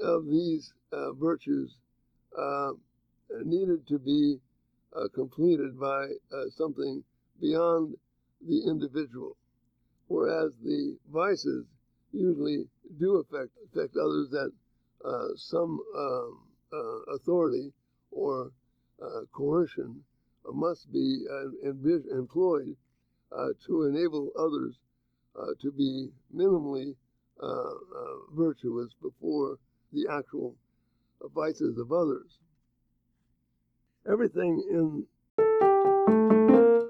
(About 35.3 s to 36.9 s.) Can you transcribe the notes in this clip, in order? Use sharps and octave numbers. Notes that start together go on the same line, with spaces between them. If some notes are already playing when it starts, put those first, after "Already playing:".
A4
G4
G4
A3
A3
C4
A#3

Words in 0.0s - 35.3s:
of these uh, virtues uh, needed to be uh, completed by uh, something beyond the individual, whereas the vices usually do affect affect others that uh, some um, uh, authority or coercion must be uh, employed Uh, to enable others uh, to be minimally uh, virtuous before the actual vices of others. Everything in